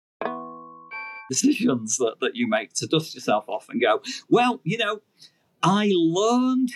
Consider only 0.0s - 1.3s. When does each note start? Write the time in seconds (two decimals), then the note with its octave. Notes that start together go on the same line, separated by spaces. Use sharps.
0.21 E3 B3 C6 C#6
0.91 A5 C#6 G6 D7